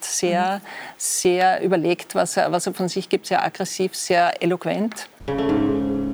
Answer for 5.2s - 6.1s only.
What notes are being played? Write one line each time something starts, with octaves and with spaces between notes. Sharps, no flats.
C#3
A3
G#2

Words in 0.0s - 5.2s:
Sehr, mhm. sehr überlegt, was er, was er von sich gibt. Sehr aggressiv, sehr eloquent.